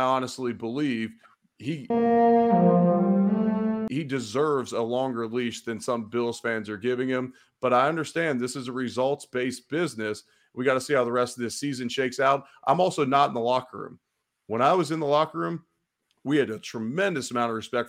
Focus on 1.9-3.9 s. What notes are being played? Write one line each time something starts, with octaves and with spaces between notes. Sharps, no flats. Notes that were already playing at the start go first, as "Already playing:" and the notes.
Already playing: A#3
F3
G3
A3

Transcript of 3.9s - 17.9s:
he deserves a longer leash than some Bills fans are giving him. But I understand this is a results based business. We got to see how the rest of this season shakes out. I'm also not in the locker room. When I was in the locker room, we had a tremendous amount of respect